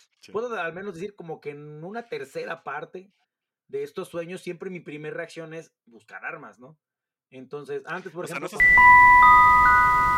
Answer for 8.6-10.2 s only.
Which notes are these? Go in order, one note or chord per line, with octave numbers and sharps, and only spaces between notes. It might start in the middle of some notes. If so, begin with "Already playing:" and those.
Already playing: B6
B5
D#6
F#6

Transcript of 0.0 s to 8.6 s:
puedo al menos decir como que en una tercera parte de estos sueños, siempre mi primera reacción es buscar armas, ¿no? Entonces, antes, por O sea, ejemplo. ¿no estás